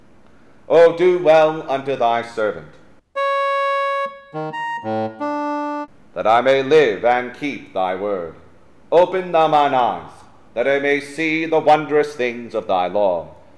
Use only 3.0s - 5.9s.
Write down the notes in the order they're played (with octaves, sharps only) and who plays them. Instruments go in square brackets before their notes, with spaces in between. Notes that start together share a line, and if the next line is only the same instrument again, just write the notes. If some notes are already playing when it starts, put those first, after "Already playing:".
[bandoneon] C#5
D#3
A#5
A2
D4